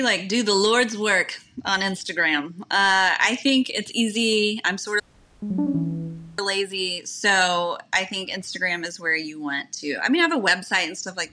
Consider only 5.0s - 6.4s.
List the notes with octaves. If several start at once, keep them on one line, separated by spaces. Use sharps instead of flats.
G#3
F#3
D4
C#4
E3